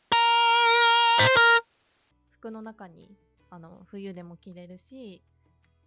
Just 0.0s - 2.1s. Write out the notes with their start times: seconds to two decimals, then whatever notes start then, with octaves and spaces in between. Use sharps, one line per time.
0.12 A#4
1.19 C5
1.37 A#4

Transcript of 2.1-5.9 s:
服の中にあの冬でも着れるし